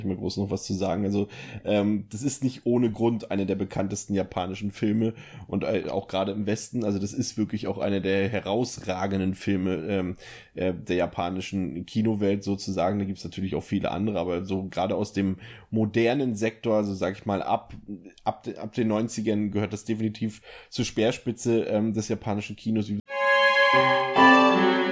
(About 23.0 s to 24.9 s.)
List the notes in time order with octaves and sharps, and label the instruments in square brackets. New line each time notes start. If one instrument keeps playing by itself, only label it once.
[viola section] C#5 G#5 C6
[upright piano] C3
[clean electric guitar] C4 A4 [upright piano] G4 B5 C#6 [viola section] D5 A5
[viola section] F#3 G3 F#4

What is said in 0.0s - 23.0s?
mehr groß noch was zu sagen. Also ähm, das ist nicht ohne Grund einer der bekanntesten japanischen Filme und auch gerade im Westen. Also das ist wirklich auch einer der herausragenden Filme ähm, äh, der japanischen Kinowelt sozusagen. Da gibt's natürlich auch viele andere, aber so gerade aus dem modernen Sektor, also sag ich mal ab, ab ab den 90ern gehört das definitiv zur Speerspitze ähm, des japanischen Kinos, wie wir